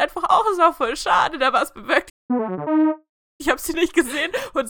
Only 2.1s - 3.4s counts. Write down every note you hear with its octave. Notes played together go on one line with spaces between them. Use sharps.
B3
A3
F#3
D3
D#4